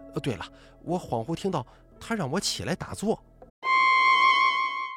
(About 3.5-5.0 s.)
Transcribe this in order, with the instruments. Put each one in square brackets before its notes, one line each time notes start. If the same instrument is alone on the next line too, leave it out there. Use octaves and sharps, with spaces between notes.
[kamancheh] C6 C#6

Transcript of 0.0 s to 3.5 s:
对了，我恍惚听到他让我起来打坐，